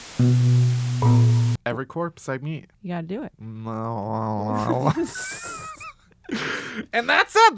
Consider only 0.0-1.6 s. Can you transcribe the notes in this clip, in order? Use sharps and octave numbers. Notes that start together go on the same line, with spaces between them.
B2
A#2 B3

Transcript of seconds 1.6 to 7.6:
Every corpse I meet. You gotta do it. and that's it.